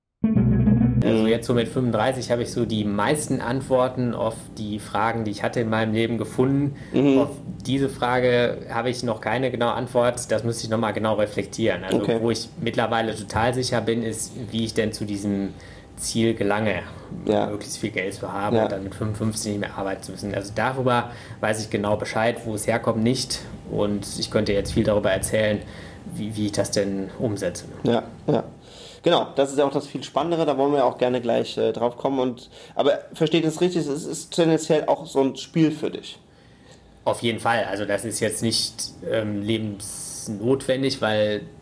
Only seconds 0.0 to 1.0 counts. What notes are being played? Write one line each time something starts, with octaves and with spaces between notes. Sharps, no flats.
A3
C2 B2 F#3 G#3
F#3 G#3
A3
G#3 A#3
A#3
A3 B3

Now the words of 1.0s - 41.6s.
Also mhm. jetzt so mit 35 habe ich so die meisten Antworten auf die Fragen, die ich hatte in meinem Leben gefunden. Mhm. Auf diese Frage habe ich noch keine genaue Antwort. Das müsste ich nochmal genau reflektieren. Also okay. wo ich mittlerweile total sicher bin, ist, wie ich denn zu diesem Ziel gelange, ja. möglichst viel Geld zu haben ja. und dann mit 55 nicht mehr arbeiten zu müssen. Also darüber weiß ich genau Bescheid, wo es herkommt, nicht. Und ich könnte jetzt viel darüber erzählen, wie, wie ich das denn umsetze. Ja, ja. Genau, das ist ja auch das viel Spannendere, da wollen wir auch gerne gleich äh, drauf kommen. Und, aber versteht es richtig, es ist tendenziell auch so ein Spiel für dich. Auf jeden Fall, also das ist jetzt nicht ähm, lebensnotwendig, weil